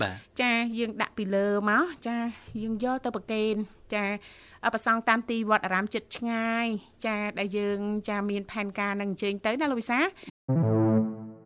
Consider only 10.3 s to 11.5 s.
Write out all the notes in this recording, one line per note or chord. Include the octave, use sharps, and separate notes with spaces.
C3
E3
A2